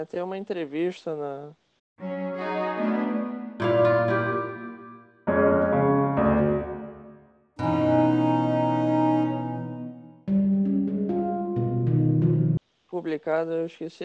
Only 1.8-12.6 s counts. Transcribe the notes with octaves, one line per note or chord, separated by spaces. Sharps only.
F#3 C#4
D#4 F#4 G#4
A3 B3 C#4 D4 E4
A#2 E4 F5
F4
E4 G4
F2 G#3 C#4
C#3
D2
B2 E3 C#4 D#4
G3
G#3
C#4
G#3
F4
B2
D#3
F3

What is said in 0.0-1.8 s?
até uma entrevista na,